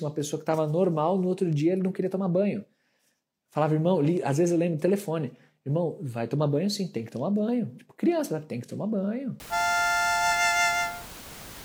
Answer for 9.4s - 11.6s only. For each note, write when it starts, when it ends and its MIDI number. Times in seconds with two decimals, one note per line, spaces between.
9.52 11.00 77
9.52 11.00 81